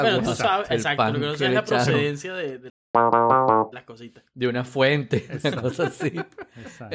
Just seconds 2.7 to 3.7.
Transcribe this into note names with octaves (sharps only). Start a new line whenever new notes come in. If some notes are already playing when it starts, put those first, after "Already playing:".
A#2
A#2
C3
A2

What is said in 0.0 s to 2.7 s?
Bueno, tú sabes, el exacto, pan lo que no sabes es la procedencia de, de